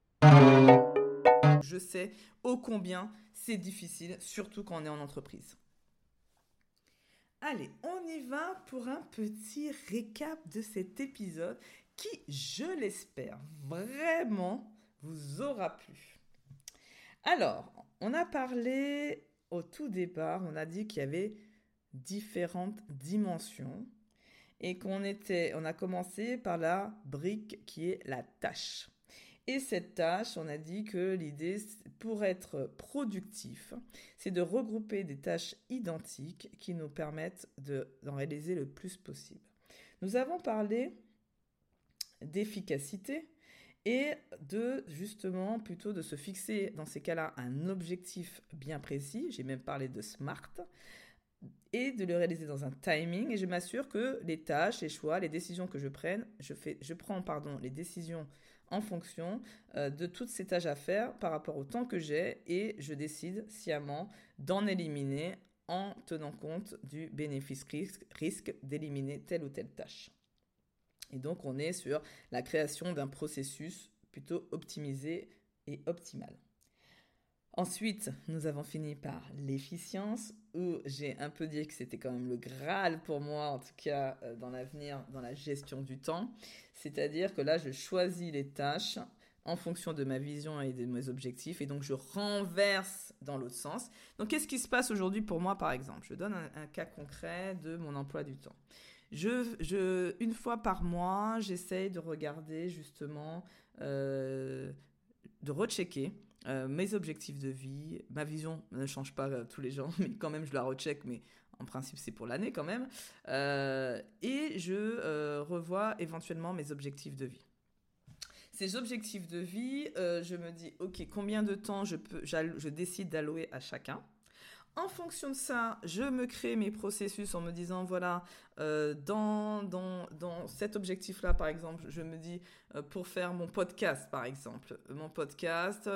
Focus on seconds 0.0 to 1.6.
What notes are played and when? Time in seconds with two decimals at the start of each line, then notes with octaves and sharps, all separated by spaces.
0.22 D3
0.31 C#3
0.39 C3 G#4
0.68 B4 D#5 F#5 A5
0.96 G#4
1.25 B4 D#5 F#5 A5
1.43 D3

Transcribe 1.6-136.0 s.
je sais ô combien c'est difficile, surtout quand on est en entreprise. Allez, on y va pour un petit récap de cet épisode qui, je l'espère, vraiment vous aura plu. Alors, on a parlé au tout départ, on a dit qu'il y avait différentes dimensions et qu'on était, on a commencé par la brique qui est la tâche. Et cette tâche, on a dit que l'idée, pour être productif, c'est de regrouper des tâches identiques qui nous permettent d'en réaliser le plus possible. Nous avons parlé d'efficacité, et de justement plutôt de se fixer dans ces cas-là un objectif bien précis, j'ai même parlé de SMART, et de le réaliser dans un timing et je m'assure que les tâches, les choix, les décisions que je prenne, je, fais, je prends les décisions en fonction euh, de toutes ces tâches à faire par rapport au temps que j'ai et je décide sciemment d'en éliminer en tenant compte du bénéfice-risque risque d'éliminer telle ou telle tâche. Donc on est sur la création d'un processus plutôt optimisé et optimal. Ensuite, nous avons fini par l'efficience, où j'ai un peu dit que c'était quand même le Graal pour moi, en tout cas euh, dans l'avenir, dans la gestion du temps. C'est-à-dire que là, je choisis les tâches en fonction de ma vision et de mes objectifs, et donc je renverse dans l'autre sens. Donc qu'est-ce qui se passe aujourd'hui pour moi, par exemple? Je donne un, cas concret de mon emploi du temps. Je, une fois par mois, j'essaye de regarder justement, euh, de rechecker euh, mes objectifs de vie, ma vision ne change pas euh, tous les jours, mais quand même je la recheck, mais en principe c'est pour l'année quand même. Et je revois éventuellement mes objectifs de vie. Ces objectifs de vie, je me dis, ok, combien de temps je, peux, je décide d'allouer à chacun? En fonction de ça, je me crée mes processus en me disant, voilà, euh, dans, dans, dans cet objectif-là, par exemple, je me dis, euh, pour faire mon podcast, par exemple, mon podcast,